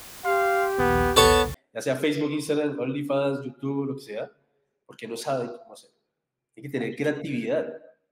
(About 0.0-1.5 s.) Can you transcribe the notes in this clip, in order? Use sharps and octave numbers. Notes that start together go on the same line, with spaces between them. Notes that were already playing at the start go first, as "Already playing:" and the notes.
G4 F5 C6
A#1 D#2 B3
B3 A4 C#5 A5